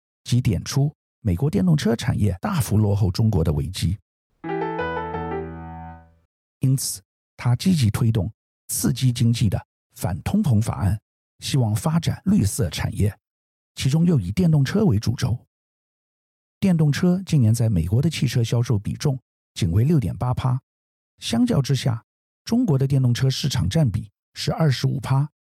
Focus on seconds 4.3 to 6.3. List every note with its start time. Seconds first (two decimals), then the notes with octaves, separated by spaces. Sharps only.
4.44 E3 G4
4.61 A4
4.79 E2 B4
4.96 A4
5.14 E2 A4
5.31 G4